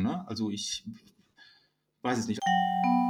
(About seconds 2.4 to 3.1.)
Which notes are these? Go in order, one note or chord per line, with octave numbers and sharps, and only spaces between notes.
G5
F#3 F#5
B3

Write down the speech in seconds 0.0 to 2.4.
Ne? Also ich weiß es nicht.